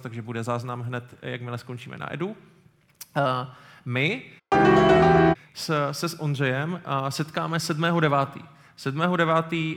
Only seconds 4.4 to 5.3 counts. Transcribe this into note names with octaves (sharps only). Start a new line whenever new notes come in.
C#2 C#3 E3 G4
F#4
E4
E2 D3 F#4
G4
E4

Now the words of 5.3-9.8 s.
se s Ondřejem setkáme 7.9. 7.9.